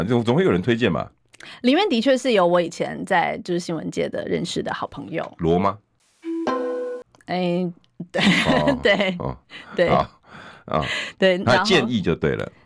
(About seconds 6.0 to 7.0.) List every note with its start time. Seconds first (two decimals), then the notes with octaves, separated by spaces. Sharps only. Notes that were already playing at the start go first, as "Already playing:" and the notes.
6.24 E4
6.47 C4 E4 B4 C5